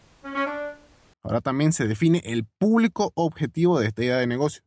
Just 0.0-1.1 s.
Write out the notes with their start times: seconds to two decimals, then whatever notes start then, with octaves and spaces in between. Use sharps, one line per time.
0.24 C#4
0.35 C#4
0.46 D4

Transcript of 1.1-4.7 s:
Ahora también se define el público objetivo de esta idea de negocio.